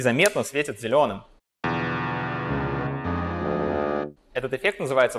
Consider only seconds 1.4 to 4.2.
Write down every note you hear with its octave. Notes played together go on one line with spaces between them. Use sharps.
E2 B2 D3 F3
C#2
F2 G#3 D4 D#4
D2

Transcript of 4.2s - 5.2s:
Этот эффект называется